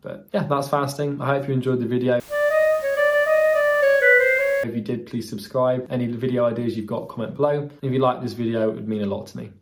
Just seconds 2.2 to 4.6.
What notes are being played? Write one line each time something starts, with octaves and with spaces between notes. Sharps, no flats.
D5
D#5
C#5
D5
D5
D#5
D5
C#5
B4
C5
C#5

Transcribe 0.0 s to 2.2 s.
But yeah, that's fasting. I hope you enjoyed the video.